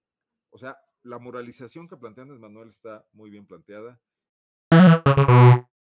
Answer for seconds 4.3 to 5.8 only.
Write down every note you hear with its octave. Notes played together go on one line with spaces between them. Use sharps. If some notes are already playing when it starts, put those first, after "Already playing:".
E3
F#3
E3
C#3
C#3
B2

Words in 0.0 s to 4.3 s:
o sea, la moralización que plantea Andrés Manuel está muy bien planteada,